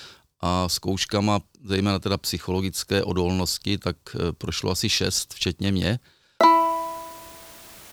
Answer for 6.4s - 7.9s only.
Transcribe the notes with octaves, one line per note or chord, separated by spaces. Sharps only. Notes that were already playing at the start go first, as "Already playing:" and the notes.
E4 E5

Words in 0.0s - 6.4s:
a zkouškama, zejména teda psychologické odolnosti, tak prošlo asi šest, včetně mě.